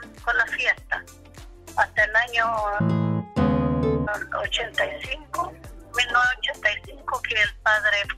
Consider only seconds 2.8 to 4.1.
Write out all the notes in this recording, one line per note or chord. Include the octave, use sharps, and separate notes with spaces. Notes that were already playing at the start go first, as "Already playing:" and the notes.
Already playing: A2 E3 G#3
G#4
D#2 C#3 G#3 B3
A4